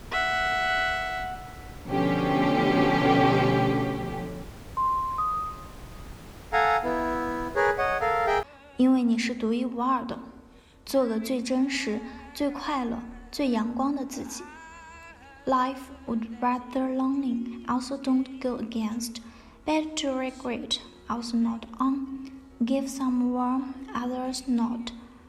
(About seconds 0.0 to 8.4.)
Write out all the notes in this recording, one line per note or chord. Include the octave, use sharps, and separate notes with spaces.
E5 F#5
B2 D3 F3 A3 C#4 G4
C6
D#6
A4 F5 F#5 G#5 A#5
B3 E4
G#4 A#4 B4 C#5
C#5 D#5 F#5
A4 A#4 F5
G#4 A#4 E5 G5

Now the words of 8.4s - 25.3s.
因为你是独一无二的。做个最真实、最快乐、最阳光的自己。Life would rather lonely, also don't go against. Better to regret, also not on. Give some warm, others not.